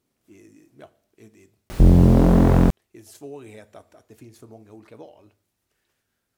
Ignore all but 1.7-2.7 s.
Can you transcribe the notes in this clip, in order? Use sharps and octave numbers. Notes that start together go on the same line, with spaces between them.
F1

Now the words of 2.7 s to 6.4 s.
i en svårighet att, att det finns för många olika val?